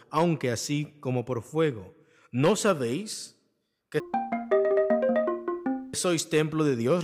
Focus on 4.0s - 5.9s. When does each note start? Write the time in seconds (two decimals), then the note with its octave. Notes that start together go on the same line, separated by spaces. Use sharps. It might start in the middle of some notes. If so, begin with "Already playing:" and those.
Already playing: F4
4.14 A#3 G5
4.32 A#3 F5
4.51 G4 D#5
4.65 D#5
4.71 G4
4.77 D#5
4.90 A#3 D#5
5.02 C5
5.09 A#3
5.16 D#5
5.27 F4
5.48 F4
5.66 C4